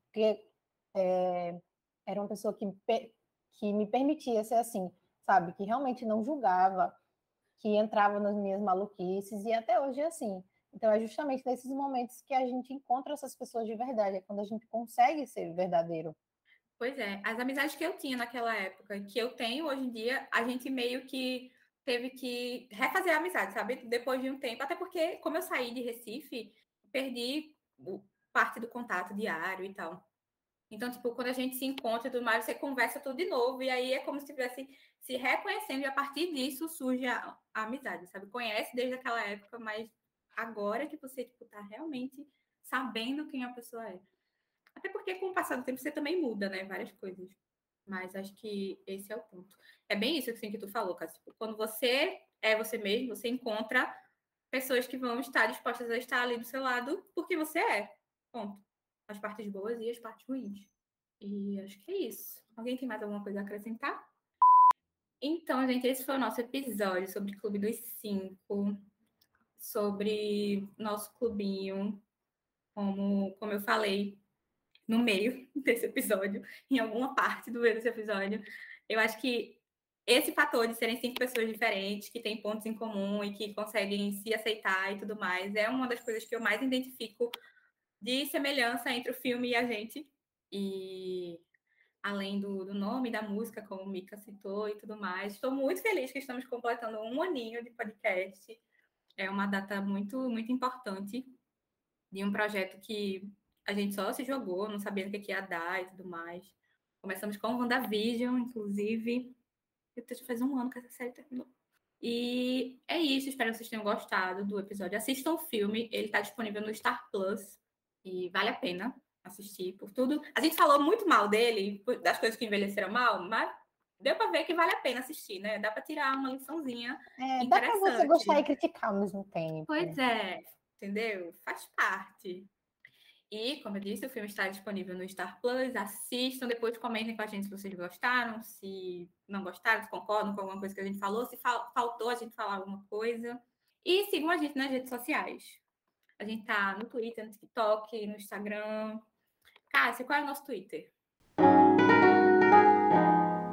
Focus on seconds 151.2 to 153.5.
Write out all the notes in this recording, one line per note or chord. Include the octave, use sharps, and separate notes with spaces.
G#2 F#3 C#4
B4
A#4
F#4
A#4
G#4
F3 G#3 B3 D#4